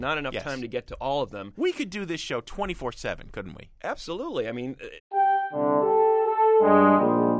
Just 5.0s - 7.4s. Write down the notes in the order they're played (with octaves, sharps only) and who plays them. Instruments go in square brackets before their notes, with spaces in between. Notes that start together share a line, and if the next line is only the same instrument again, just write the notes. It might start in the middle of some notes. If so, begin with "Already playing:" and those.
[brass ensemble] G4 G5
C2 D3
G4 A4
A4
G2 G#3
A#1 G#2 G3 G#3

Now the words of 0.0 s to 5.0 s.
not enough Yes. time to get to all of them. We could do this show 24 7, couldn't we? Absolutely. I mean, uh,